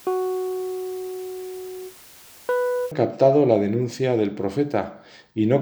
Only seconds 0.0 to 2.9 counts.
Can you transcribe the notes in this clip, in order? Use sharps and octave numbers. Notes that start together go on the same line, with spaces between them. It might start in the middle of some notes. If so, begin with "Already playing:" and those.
F#4
B4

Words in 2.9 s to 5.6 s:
captado la denuncia del profeta y no